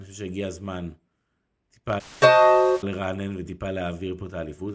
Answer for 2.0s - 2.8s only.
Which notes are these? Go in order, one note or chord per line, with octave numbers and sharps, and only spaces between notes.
F#4 C5 D#5 A5